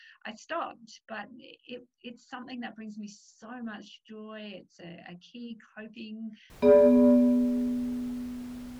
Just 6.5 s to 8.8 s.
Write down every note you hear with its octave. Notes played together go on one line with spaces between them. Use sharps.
B3 G#4 D5